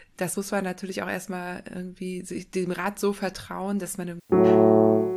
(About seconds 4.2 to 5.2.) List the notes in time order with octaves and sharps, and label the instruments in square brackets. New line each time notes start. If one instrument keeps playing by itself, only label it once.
[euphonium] A2 [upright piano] F#3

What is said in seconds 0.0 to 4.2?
das muss man natürlich auch erstmal irgendwie sich dem Rad so vertrauen, dass man im